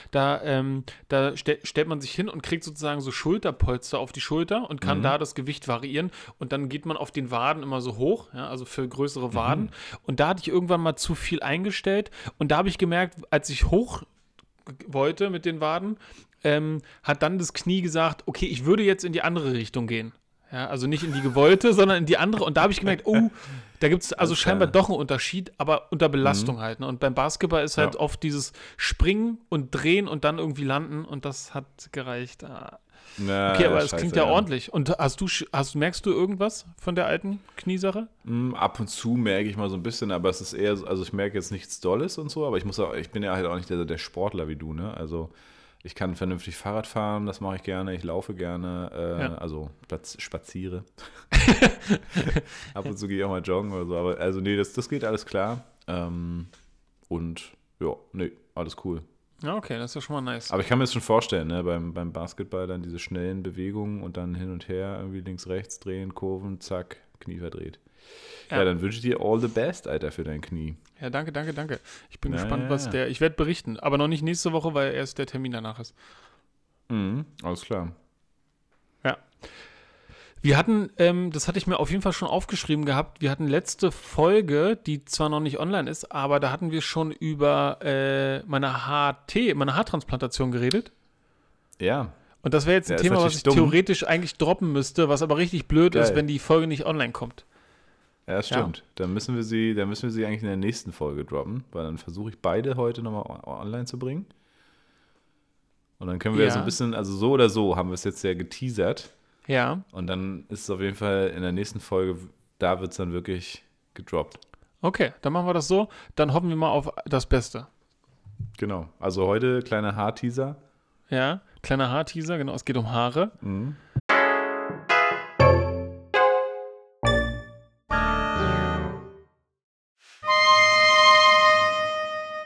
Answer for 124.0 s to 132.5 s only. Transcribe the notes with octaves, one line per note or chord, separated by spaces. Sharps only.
G#3 C#4 E4 F#4 G#4 A4
F4 G#4 B4 E5
F2 C3 A4 C#5 D7
G#4 C5 F#5
A#1 D5 A6
D#1 A3 D4 D#5 D6 F6 G#6
D#2 C3 F#3 G4 A4
D#5 C6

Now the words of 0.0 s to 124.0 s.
da, ähm, da ste stellt man sich hin und kriegt sozusagen so Schulterpolster auf die Schulter und kann da das Gewicht variieren und dann geht man auf den Waden immer so hoch, ja, also für größere Waden. Und da hatte ich irgendwann mal zu viel eingestellt und da habe ich gemerkt, als ich hoch wollte mit den Waden, ähm, hat dann das Knie gesagt, okay, ich würde jetzt in die andere Richtung gehen. Ja, also nicht in die gewollte, sondern in die andere. Und da habe ich gemerkt, oh, da gibt es also scheinbar doch einen Unterschied, aber unter Belastung halt. Ne? Und beim Basketball ist halt Ja. oft dieses Springen und Drehen und dann irgendwie landen und das hat gereicht. Ah. Na, Okay, aber es klingt ja, ordentlich. Und hast du, hast, merkst du irgendwas von der alten Kniesache? Mm, Ab und zu merke ich mal so ein bisschen, aber es ist eher, so- also ich merke jetzt nichts Dolles und so, aber ich muss auch, ich bin ja halt auch nicht der, der Sportler wie du, ne? Also ich kann vernünftig Fahrrad fahren, das mache ich gerne, ich laufe gerne, äh, Ja. also spaz spaziere. Ab und zu gehe ich auch mal joggen oder so, aber also nee, das, das geht alles klar. Ähm, und ja, nee, alles cool. Ja, okay, das ist ja schon mal nice. Aber ich kann mir das schon vorstellen, ne, beim, beim Basketball dann diese schnellen Bewegungen und dann hin und her, irgendwie links, rechts drehen, Kurven, zack, Knie verdreht. Ja, Ja. dann wünsche ich dir all the best, Alter, für dein Knie. Ja, danke, danke, danke. Ich bin Ja, gespannt, ja, was der. Ich werde berichten, aber noch nicht nächste Woche, weil erst der Termin danach ist. Mhm, alles klar. Ja. Wir hatten, ähm, das hatte ich mir auf jeden Fall schon aufgeschrieben gehabt, wir hatten letzte Folge, die zwar noch nicht online ist, aber da hatten wir schon über äh, meine HT, meine Haartransplantation geredet. Ja, Und das wäre jetzt ein Ja, ist Thema, was ich dumm. theoretisch eigentlich droppen müsste, was aber richtig blöd ist, Geil. wenn die Folge nicht online kommt. Ja, stimmt. Dann müssen wir sie, dann müssen wir sie eigentlich in der nächsten Folge droppen, weil dann versuche ich beide heute nochmal on- online zu bringen. Und dann können wir Ja. so ein bisschen, also so oder so haben wir es jetzt ja geteasert. Ja, Und dann ist es auf jeden Fall in der nächsten Folge, da wird es dann wirklich gedroppt. okay, dann machen wir das so. Dann hoffen wir mal auf das Beste. Genau. Also heute kleiner Haarteaser. Ja, kleiner Haarteaser, genau, es geht um Haare, Mhm.